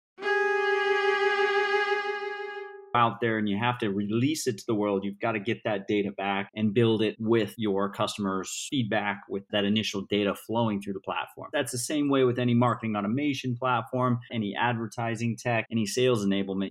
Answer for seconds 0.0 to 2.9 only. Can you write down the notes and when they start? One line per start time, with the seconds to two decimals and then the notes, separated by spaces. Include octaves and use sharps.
0.19 G4 G#4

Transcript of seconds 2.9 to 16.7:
out there and you have to release it to the world. You've got to get that data back and build it with your customers' feedback, with that initial data flowing through the platform. That's the same way with any marketing automation platform, any advertising tech, any sales enablement,